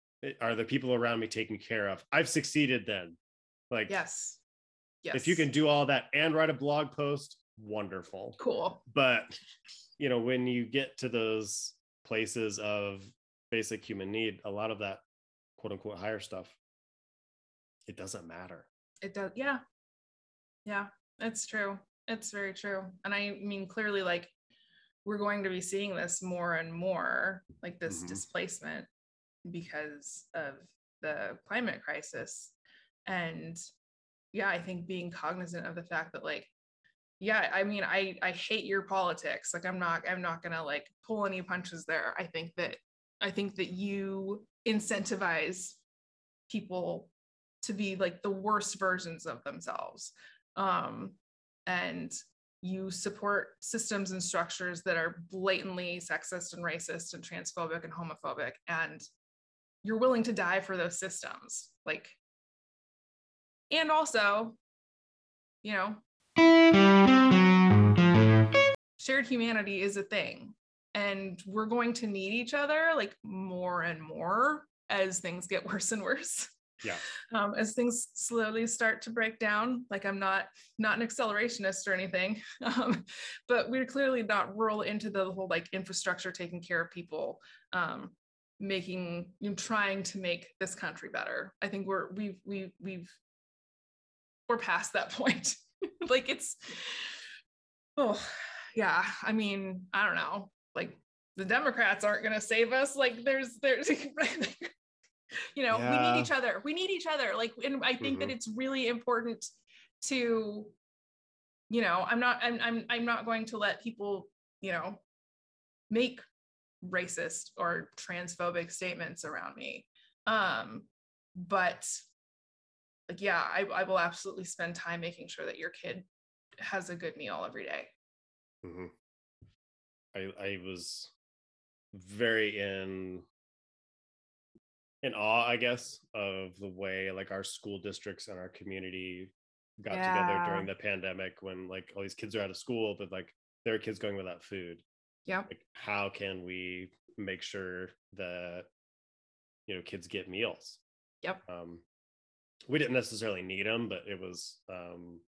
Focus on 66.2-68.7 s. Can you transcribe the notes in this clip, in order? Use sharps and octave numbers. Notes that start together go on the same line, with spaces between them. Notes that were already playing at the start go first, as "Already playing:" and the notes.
E4
G3
C4
F#3
G#2
F3
A2
C#5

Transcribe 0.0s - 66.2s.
are the people around me taken care of i've succeeded then like yes Yes. If you can do all that and write a blog post, wonderful. Cool. But you know, when you get to those places of basic human need, a lot of that quote unquote higher stuff, it doesn't matter. It does. Yeah. Yeah, it's true. It's very true. And I mean, clearly, like, we're going to be seeing this more and more, like this mm-hmm. displacement because of the climate crisis. And yeah, I think being cognizant of the fact that like, yeah, I mean, I I hate your politics. Like I'm not I'm not gonna like pull any punches there. I think that I think that you incentivize people to be like the worst versions of themselves. Um, and you support systems and structures that are blatantly sexist and racist and transphobic and homophobic and you're willing to die for those systems like and also you know